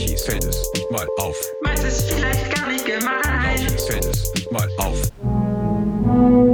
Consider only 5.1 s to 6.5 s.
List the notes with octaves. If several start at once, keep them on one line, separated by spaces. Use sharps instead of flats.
B1 B2 G#3
A1 A2
B1 A2 B3